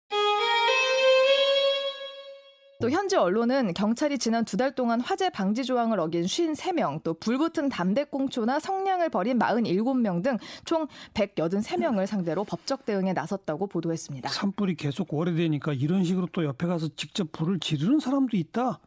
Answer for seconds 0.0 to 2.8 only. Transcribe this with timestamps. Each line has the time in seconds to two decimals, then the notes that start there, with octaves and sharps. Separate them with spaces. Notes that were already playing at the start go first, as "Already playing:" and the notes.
0.11 G#4
0.40 A#4
0.68 C5
0.97 C5
1.25 C#5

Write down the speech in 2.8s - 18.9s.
또 현지 언론은 경찰이 지난 두달 동안 화재 방지 조항을 어긴 53명, 또 불붙은 담배 꽁초나 성량을 벌인 47명 등총 183명을 상대로 법적 대응에 나섰다고 보도했습니다. 산불이 계속 오래되니까 이런 식으로 또 옆에 가서 직접 불을 지르는 사람도 있다.